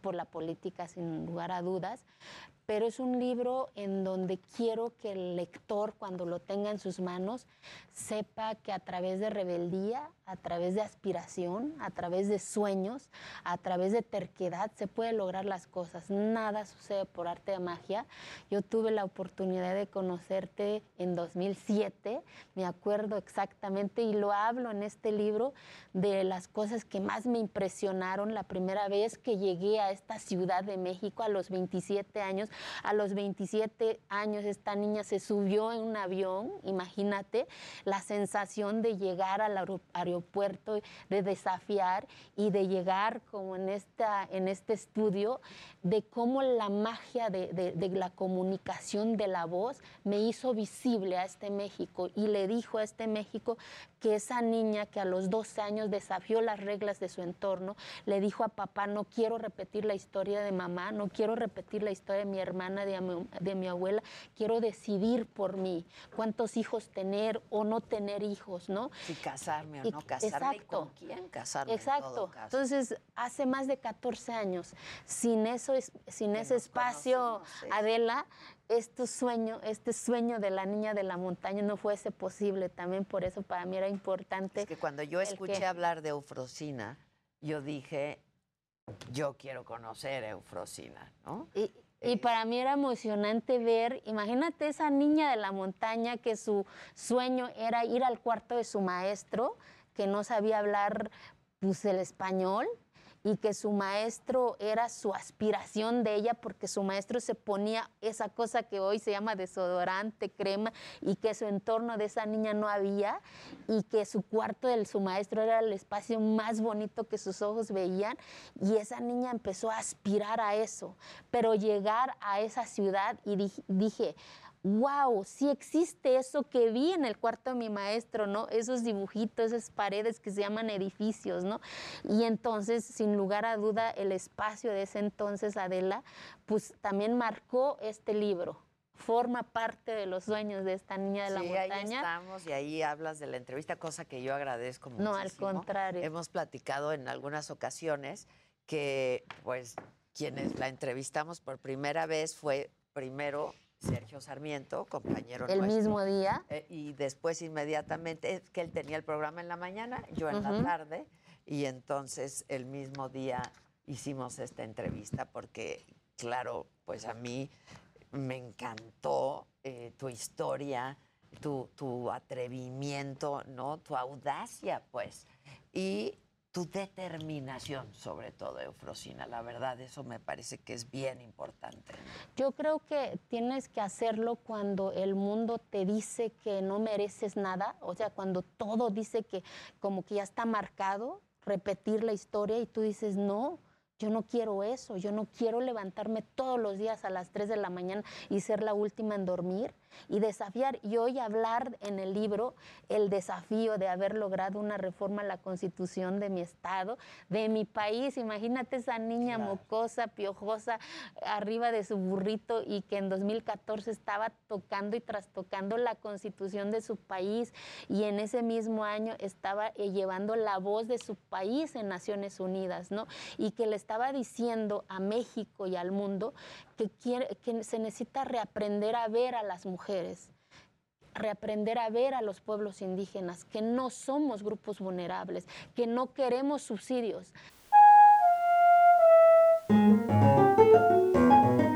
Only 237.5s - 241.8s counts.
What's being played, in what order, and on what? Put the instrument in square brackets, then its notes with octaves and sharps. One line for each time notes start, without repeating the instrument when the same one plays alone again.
[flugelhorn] G#5
F5
E5
[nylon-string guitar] G#3
A#3
G#2
C#3
G4
A4
F5
F#4
E2
G#5
B2
D#4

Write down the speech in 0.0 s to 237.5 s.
por la política, sin lugar a dudas, pero es un libro en donde quiero que el lector, cuando lo tenga en sus manos, sepa que a través de rebeldía, a través de aspiración, a través de sueños, a través de terquedad, se puede lograr las cosas. Nada sucede por arte de magia. Yo tuve la oportunidad de conocerte en 2007, me acuerdo exactamente, y lo hablo en este libro de las cosas que más me impresionaron la primera vez que llegué a esta Ciudad de México a los 27 años. A los 27 años esta niña se subió en un avión, imagínate la sensación de llegar al aeropuerto puerto, de desafiar y de llegar como en, esta, en este estudio, de cómo la magia de, de, la comunicación de la voz me hizo visible a este México y le dijo a este México que esa niña que a los 12 años desafió las reglas de su entorno, le dijo a papá, no quiero repetir la historia de mamá, no quiero repetir la historia de mi hermana, de mi, de mi abuela, quiero decidir por mí cuántos hijos tener o no tener hijos, ¿no? Si casarme o no casarme, exacto, con quién casarme. Exacto. Entonces, hace más de 14 años, sin, eso, sin ese espacio, Adela, este sueño, este sueño de la niña de la montaña no fuese posible. También por eso para mí era importante. Es que cuando yo escuché hablar de Eufrosina, yo dije, yo quiero conocer a Eufrosina, ¿no? Y, y para mí era emocionante ver, imagínate esa niña de la montaña que su sueño era ir al cuarto de su maestro, que no sabía hablar pues, el español, y que su maestro era su aspiración de ella porque su maestro se ponía esa cosa que hoy se llama desodorante, crema y que su entorno de esa niña no había y que su cuarto de su maestro era el espacio más bonito que sus ojos veían y esa niña empezó a aspirar a eso, pero llegar a esa ciudad y dije, wow, sí existe eso que vi en el cuarto de mi maestro, ¿no? Esos dibujitos, esas paredes que se llaman edificios, ¿no? Y entonces, sin lugar a duda, el espacio de ese entonces, Adela, pues también marcó este libro forma parte de los sueños de esta niña de la montaña. Ahí estamos y ahí hablas de la entrevista, cosa que yo agradezco mucho. No, al contrario. Hemos platicado en algunas ocasiones que, pues, quienes la entrevistamos por primera vez fue primero Sergio Sarmiento, compañero el mismo día. Eh, y después inmediatamente, es que él tenía el programa en la mañana, yo en la tarde, y entonces el mismo día hicimos esta entrevista porque, claro, pues a mí me encantó eh, tu historia, tu, tu atrevimiento, ¿no? Tu audacia, pues. Y tu determinación, sobre todo, Eufrosina. La verdad, eso me parece que es bien importante. Yo creo que tienes que hacerlo cuando el mundo te dice que no mereces nada, o sea, cuando todo dice que como que ya está marcado, repetir la historia y tú dices, no, yo no quiero eso, yo no quiero levantarme todos los días a las 3 de la mañana y ser la última en dormir y desafiar y hoy hablar en el libro el desafío de haber logrado una reforma a la constitución de mi estado, de mi país. Imagínate esa niña mocosa, piojosa, arriba de su burrito y que en 2014 estaba tocando y trastocando la constitución de su país y en ese mismo año estaba eh, llevando la voz de su país en Naciones Unidas, ¿no? Y que le estaba diciendo a México y al mundo que, quiere, que se necesita reaprender a ver a las mujeres, reaprender a ver a los pueblos indígenas, que no somos grupos vulnerables, que no queremos subsidios,